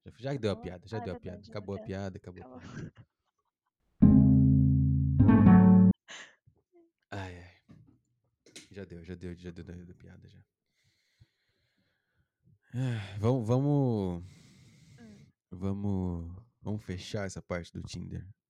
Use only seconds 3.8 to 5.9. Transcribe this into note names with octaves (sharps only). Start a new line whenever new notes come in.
E2 C#3 G#3 C4
G#2 C4
A3
G#3
F#3 A3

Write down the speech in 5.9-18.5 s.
Ai, ai. Já deu, já deu, já deu, deu, deu piada já. Ah, vamos, vamos, Hum. vamos, vamos fechar essa parte do Tinder